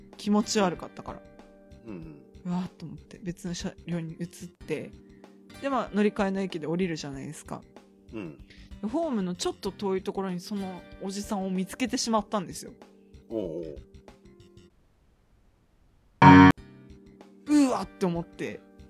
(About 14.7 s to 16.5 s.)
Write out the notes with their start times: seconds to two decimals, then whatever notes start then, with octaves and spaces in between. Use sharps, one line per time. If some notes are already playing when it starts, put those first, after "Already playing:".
16.22 F#2 D3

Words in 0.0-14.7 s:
気持ち悪かったから。うん。うわーっと思って、別の車両に移って、で、まあ、乗り換えの駅で降りるじゃないですか。うん。ホームのちょっと遠いところにそのおじさんを見つけてしまったんですよ。おう